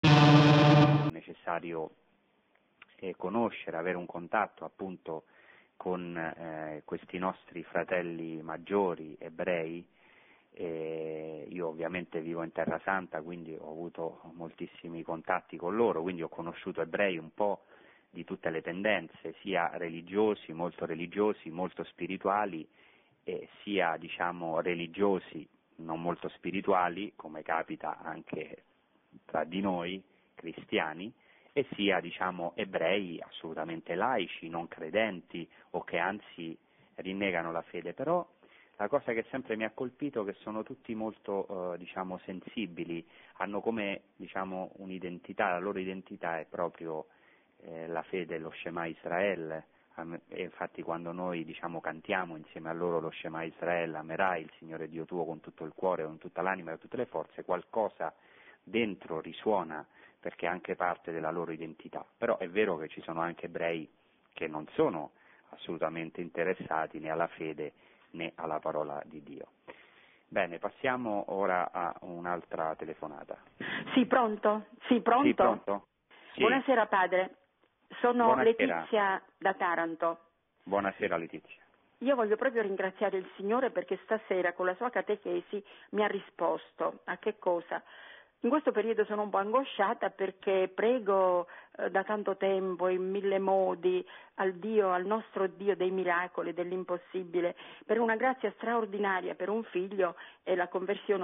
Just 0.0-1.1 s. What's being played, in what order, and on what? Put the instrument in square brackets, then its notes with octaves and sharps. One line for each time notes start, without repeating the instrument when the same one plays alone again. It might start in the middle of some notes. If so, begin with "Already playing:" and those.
[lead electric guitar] D3 D#3